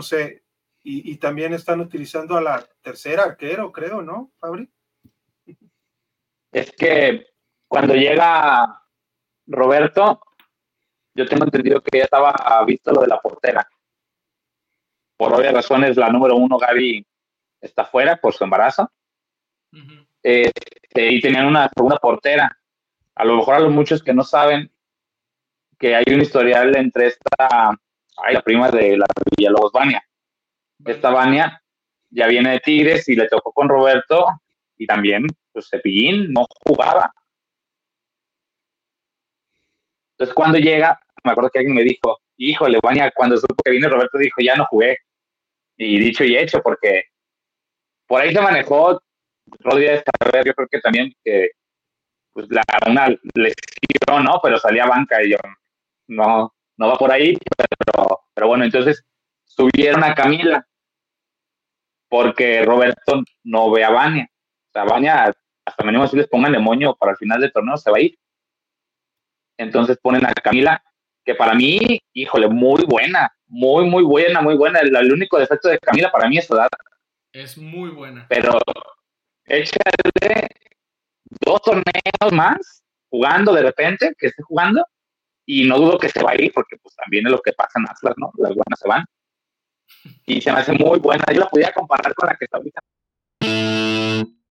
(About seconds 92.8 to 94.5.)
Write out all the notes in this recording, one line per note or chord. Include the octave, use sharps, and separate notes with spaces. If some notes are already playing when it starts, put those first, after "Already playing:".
A3 E4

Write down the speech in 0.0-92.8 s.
sé, y, también están utilizando a la tercera arquero, creo, ¿no, Fabri? Es que cuando llega Roberto, yo tengo entendido que ya estaba visto lo de la portera. Por obvias razones, la número uno, Gaby, está fuera por su embarazo. Este, y tenían una segunda portera. A lo mejor a los muchos que no saben que hay un historial entre esta, ay, la prima de la Villalobos, Vania. Esta Vania ya viene de Tigres y le tocó con Roberto y también, pues Cepillín no jugaba. Entonces cuando llega, me acuerdo que alguien me dijo, híjole, Vania, cuando supo que viene Roberto dijo, ya no jugué. Y dicho y hecho, porque por ahí se manejó, Rodríguez, yo creo que también que pues la, una lesión, ¿no? Pero salía banca y yo, no, no va por ahí, pero, pero bueno, entonces subieron a Camila porque Roberto no ve a Vania. O sea, Vania, hasta mínimo si les pongan el moño para el final del torneo, se va a ir. Entonces ponen a Camila, que para mí, híjole, muy buena, muy, muy buena, muy buena. El, el único defecto de Camila para mí es su edad. Es muy buena. Pero échale dos torneos más jugando de repente, que esté jugando, y no dudo que se va a ir, porque pues también es lo que pasa en Atlas, ¿no? Las buenas se van. Y se me hace muy buena. Yo la podía comparar con la que está ahorita